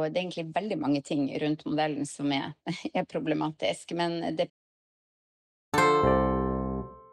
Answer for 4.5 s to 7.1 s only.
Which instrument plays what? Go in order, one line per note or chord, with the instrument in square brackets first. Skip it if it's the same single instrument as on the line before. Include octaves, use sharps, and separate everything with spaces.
[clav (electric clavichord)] D3 F3 [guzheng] A4 C5
[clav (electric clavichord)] C2 D5